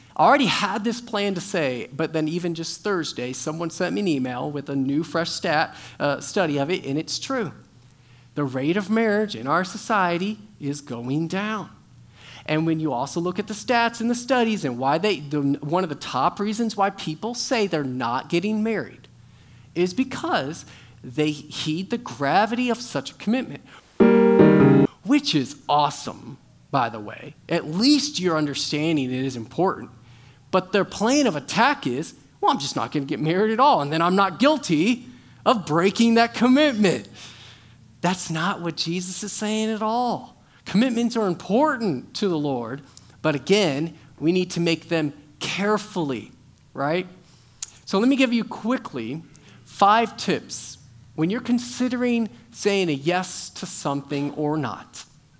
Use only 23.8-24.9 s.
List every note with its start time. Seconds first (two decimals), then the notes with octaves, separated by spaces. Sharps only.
24.00 G3 A#3
24.39 D#3 G3
24.60 C#3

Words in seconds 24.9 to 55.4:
which is awesome, by the way. At least you're understanding it is important. But their plan of attack is, well, I'm just not going to get married at all, and then I'm not guilty of breaking that commitment. That's not what Jesus is saying at all. Commitments are important to the Lord, but again, we need to make them carefully, right? So let me give you quickly five tips when you're considering saying a yes to something or not.